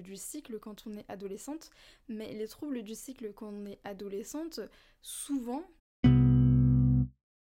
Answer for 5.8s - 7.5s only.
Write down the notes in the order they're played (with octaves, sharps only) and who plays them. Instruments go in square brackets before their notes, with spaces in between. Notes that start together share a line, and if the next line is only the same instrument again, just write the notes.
[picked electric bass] C2 C3 B3